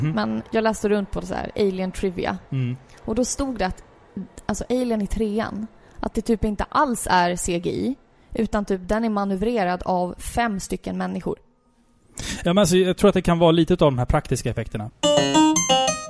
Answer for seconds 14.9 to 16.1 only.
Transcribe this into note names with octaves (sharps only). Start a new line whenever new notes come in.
D4
C#3
D#4
C6
C4
D#5